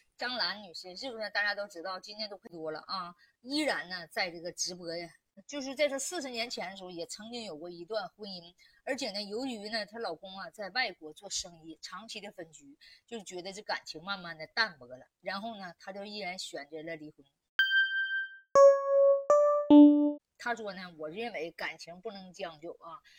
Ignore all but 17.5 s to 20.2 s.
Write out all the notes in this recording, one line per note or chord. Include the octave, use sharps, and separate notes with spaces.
G6
C#5
D5
D4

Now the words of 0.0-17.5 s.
张兰女士是不是大家都知道？今年都快多了啊，依然呢在这个直播呀。就是在这四十年前的时候，也曾经有过一段婚姻，而且呢，由于呢，她老公啊在外国做生意，长期的分居，就觉得这感情慢慢的淡薄了，然后呢，她就毅然选择了离婚。